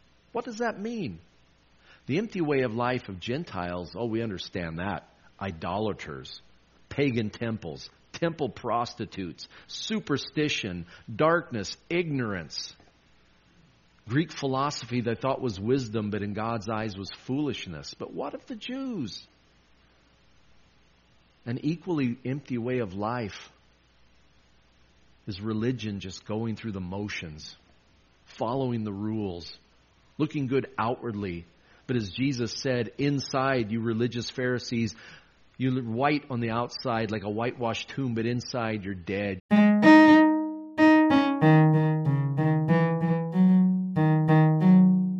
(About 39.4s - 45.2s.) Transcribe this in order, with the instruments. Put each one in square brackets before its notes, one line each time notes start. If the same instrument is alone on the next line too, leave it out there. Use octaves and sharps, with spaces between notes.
[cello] G#3
D#4
D#4
C#4
D#3
D#3
C#3
D#3
E3
E3
F#3
D#3
D#3
F#3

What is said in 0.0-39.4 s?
What does that mean? The empty way of life of Gentiles, oh, we understand that. Idolaters, pagan temples, temple prostitutes, superstition, darkness, ignorance. Greek philosophy they thought was wisdom, but in God's eyes was foolishness. But what of the Jews? An equally empty way of life is religion just going through the motions, following the rules, looking good outwardly. But as Jesus said, inside, you religious Pharisees, you're white on the outside like a whitewashed tomb, but inside you're dead.